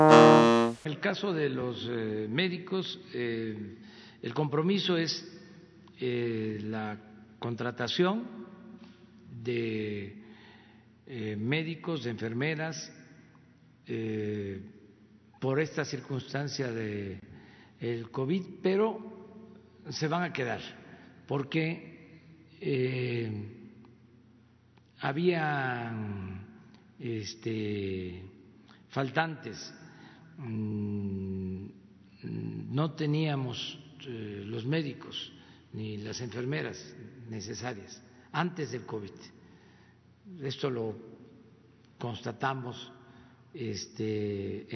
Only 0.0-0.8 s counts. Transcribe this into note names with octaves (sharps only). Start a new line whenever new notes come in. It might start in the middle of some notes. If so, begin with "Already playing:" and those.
Already playing: D#3
A#2